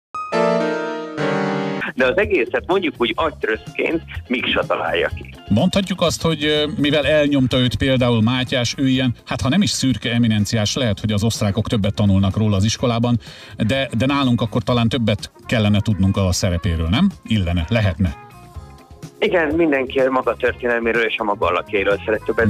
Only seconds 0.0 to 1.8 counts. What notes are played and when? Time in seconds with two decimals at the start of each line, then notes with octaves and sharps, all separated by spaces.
0.15 D#6
0.32 F3 A#3 A4 D5 E5
0.60 D#4 A#4
1.18 D3 D#3 G3 C#4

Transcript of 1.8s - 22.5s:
de az egészet mondjuk úgy agytröszként Miksa találja ki. Mondhatjuk azt, hogy mivel elnyomta őt például Mátyás, ő ilyen, hát ha nem is szürke eminenciás, lehet, hogy az osztrákok többet tanulnak róla az iskolában, de, de nálunk akkor talán többet kellene tudnunk a szerepéről, nem? Illene, lehetne. Igen, mindenki a maga történelméről és a maga alakéről szeret többet